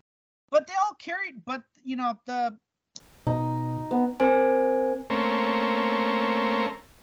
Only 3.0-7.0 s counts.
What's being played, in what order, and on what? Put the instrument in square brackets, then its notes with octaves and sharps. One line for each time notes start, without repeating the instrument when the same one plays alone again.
[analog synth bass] B2 [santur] D#4
[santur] B3
[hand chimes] C4 A#4 C5 G#5
[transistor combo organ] A3 A#3 C4 C#4